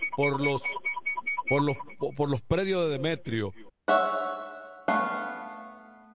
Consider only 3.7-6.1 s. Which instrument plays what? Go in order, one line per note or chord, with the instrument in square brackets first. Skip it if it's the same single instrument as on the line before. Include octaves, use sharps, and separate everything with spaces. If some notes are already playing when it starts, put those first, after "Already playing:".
[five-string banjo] C#5 E5 F#5
A3 B3 F5